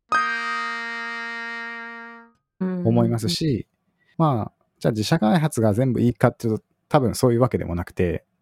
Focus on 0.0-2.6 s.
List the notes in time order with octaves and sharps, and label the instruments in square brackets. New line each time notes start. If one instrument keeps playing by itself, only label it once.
[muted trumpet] A#3 [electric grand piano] D#6 G6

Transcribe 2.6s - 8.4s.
思いますし、まあ、じゃあ自社開発が全部いいかっていうと、多分そういうわけでもなくて、